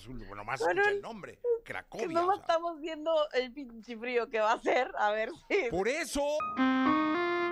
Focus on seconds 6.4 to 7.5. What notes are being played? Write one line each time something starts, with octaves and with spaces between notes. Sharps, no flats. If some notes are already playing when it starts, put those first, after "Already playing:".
Already playing: D#6
C4
D#4 C#6
F4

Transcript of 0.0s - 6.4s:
es un nomás Bueno, escucha el nombre, que Cracovia. no o sea. estamos viendo el pinche frío que va a hacer, a ver si... Por eso